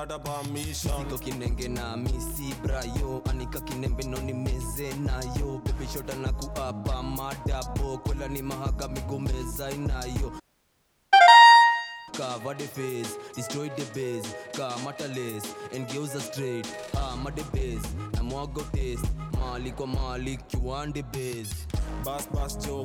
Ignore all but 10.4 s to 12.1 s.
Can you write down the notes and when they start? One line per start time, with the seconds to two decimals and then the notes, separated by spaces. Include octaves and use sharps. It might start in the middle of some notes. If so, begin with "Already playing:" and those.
11.13 G5
11.21 F5
11.28 A#5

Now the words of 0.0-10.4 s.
da permission. Siko kinenge na misi brayo anika kinembe no ni meze nayo. Bebishota na kuapa madabo kwela ni mahaga migomeza inayo.